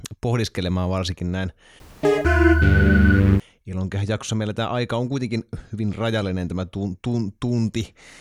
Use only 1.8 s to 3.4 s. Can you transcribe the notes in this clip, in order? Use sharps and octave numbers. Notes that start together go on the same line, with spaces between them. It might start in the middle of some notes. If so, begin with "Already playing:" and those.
D3 G#4 D#5
D#2 E4 F4 F#6
D2 G2